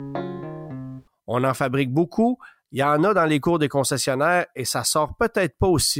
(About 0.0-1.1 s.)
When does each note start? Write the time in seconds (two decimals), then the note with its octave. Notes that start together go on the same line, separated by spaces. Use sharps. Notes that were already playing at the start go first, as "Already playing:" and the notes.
Already playing: C#3
0.15 F#3 C#4 F4
0.43 D#3
0.70 C3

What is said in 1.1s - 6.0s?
on en fabrique beaucoup il y en a dans les cours des concessionnaires et ça sort peut-être pas aussi